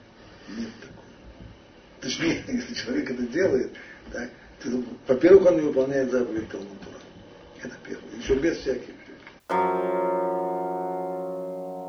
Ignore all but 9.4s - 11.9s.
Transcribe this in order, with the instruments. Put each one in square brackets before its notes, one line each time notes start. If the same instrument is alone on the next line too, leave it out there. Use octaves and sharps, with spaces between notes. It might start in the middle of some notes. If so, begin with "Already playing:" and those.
[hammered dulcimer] F#2 F3 F#3